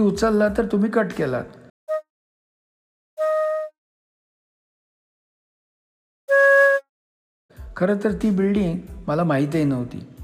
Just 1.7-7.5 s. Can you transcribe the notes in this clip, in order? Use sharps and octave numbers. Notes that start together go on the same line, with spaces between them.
D#5
D#5
C#5